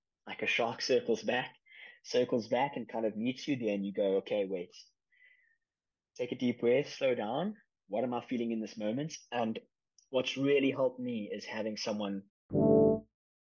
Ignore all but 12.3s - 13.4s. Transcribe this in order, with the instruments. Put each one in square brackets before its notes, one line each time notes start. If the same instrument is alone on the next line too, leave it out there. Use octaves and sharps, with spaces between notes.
[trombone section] A1 G2 D3 A3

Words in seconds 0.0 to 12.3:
like a shark circles back, circles back and kind of meets you there, and you go, okay, wait, take a deep breath, slow down. What am I feeling in this moment? And what's really helped me is having someone